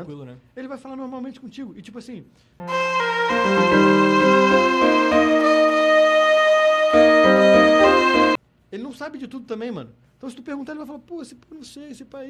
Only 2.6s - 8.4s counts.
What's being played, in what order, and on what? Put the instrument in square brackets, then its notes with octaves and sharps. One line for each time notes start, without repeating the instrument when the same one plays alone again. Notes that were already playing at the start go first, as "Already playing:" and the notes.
Already playing: [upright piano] F3
[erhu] C5
A#4
[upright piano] A#3 [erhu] C5
[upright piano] G3
F3
D#3 G3
G3 C4
C4 F4
A#3 D#4
[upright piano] A#3 D#4 [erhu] D#5
[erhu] D#5
D#5
[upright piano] A#3 D#4 [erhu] D#5
[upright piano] G3 C4
[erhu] D#5
[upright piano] A#3 D#4
G4
[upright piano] C4 F4 [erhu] C5
[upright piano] A#3 D#4